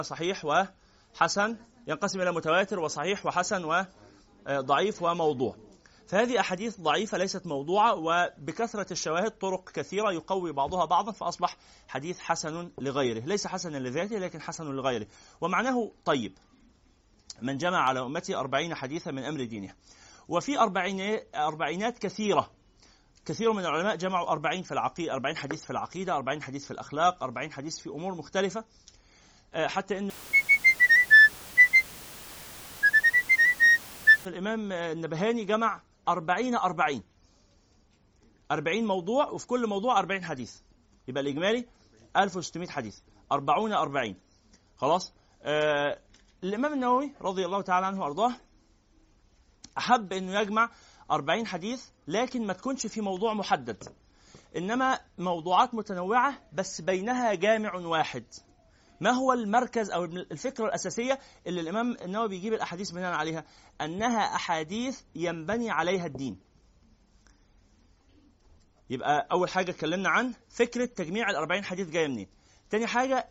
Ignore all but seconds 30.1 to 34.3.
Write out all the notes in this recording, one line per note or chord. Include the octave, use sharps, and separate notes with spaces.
C#7
C#7
C7
B6
A#6
B6
A6
B6
C7
G#6
A6
A#6
B6
C7
A#6
B6
A#6
A6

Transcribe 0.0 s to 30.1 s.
صحيح وحسن ينقسم إلى متواتر وصحيح وحسن وضعيف وموضوع. فهذه أحاديث ضعيفة ليست موضوعة وبكثرة الشواهد طرق كثيرة يقوي بعضها بعضا فأصبح حديث حسن لغيره. ليس حسنا لذاته لكن حسن لغيره. ومعناه طيب. من جمع على أمتي أربعين حديثا من أمر دينه. وفي أربعين أربعينات كثيرة. كثير من العلماء جمعوا أربعين في العقيدة أربعين حديث في العقيدة أربعين حديث في الأخلاق أربعين حديث في أمور مختلفة. آه، حتى أن